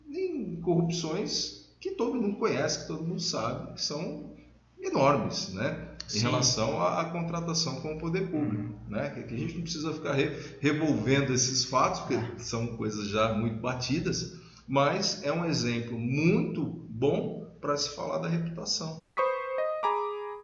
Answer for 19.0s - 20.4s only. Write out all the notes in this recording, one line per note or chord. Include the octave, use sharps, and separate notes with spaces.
B4 C5 B5 C#6 D#6 B6
D#5
G#4 G#5 A#5 B5 D6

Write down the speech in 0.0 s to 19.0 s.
em corrupções que todo mundo conhece, que todo mundo sabe, que são enormes, né? Em Sim. relação à, à, contratação com o poder público, uhum. né? Que, que, a gente não precisa ficar re, revolvendo esses fatos, porque são coisas já muito batidas, mas é um exemplo muito bom para se falar da reputação.